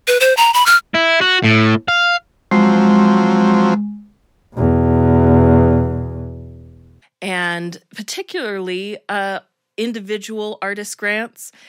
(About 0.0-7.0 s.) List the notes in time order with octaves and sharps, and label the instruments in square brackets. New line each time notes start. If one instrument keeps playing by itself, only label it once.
[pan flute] B4
C5
A#5
B5
F6
[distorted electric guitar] E4
F#4
A2
F5
[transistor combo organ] F3 F#3 C4 [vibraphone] G#3
[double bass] E2 B2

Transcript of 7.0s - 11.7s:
and particularly uh, individual artist grants